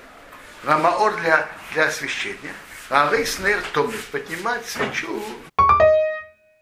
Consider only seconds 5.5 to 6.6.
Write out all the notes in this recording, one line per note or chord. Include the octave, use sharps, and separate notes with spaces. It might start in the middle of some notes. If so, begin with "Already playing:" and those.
C#6
D6
D#5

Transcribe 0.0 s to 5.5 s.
Рамаор для, для освещения. А рейснер томис, поднимать свечу